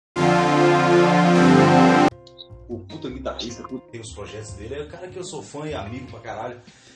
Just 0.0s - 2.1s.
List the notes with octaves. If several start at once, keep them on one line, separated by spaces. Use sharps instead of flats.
F2 D3 F3 F4
G2 D3 F3 C4